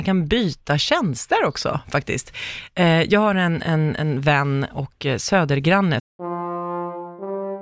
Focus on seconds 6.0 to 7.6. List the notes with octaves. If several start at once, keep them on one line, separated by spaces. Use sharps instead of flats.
F3
G3